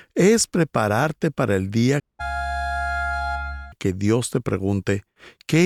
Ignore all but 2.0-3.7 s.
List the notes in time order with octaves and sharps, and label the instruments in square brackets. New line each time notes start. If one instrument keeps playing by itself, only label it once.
[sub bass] C#2 [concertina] F5 G#5